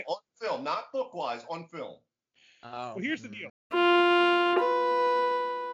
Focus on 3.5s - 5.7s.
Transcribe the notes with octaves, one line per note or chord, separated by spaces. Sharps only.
F4
B4